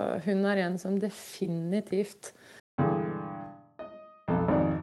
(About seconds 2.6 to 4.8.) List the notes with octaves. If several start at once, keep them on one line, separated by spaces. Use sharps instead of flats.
G2 B2 D3 E3 G#3
D#5
B1 F2 A4
G#1 F2 C3 D#3 D5